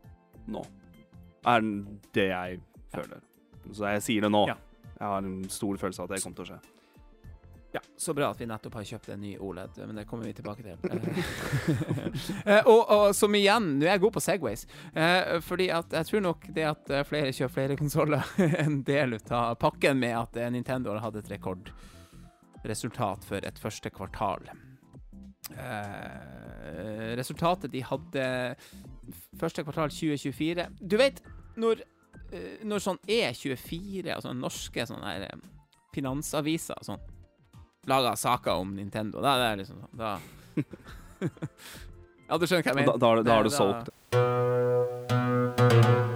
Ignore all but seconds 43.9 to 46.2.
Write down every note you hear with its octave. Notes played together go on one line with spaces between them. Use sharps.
B2
B2
B2
A#2
B2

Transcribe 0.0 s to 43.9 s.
nå. Er det jeg føler. Så jeg sier det nå. Ja. Jeg har en stor følelse av at det kommer til å skje. Ja, så bra at vi nettopp har kjøpt en ny OLED, men det kommer vi tilbake til. Eh, og, og som igjen, nå er jeg god på Segways, eh, fordi at jeg tror nok det at eh, flere kjøper flere konsoller, er en del av pakken med at Nintendo har hatt et rekordresultat for et første kvartal. Eh, resultatet de hadde første kvartal 2024 Du vet, når, eh, når sånn E24, altså norske sånne eh, finansaviser sånn lager saker om Nintendo. Da er det liksom sånn da. Ja, du skjønner hva jeg mener? da, har du- da har du solgt.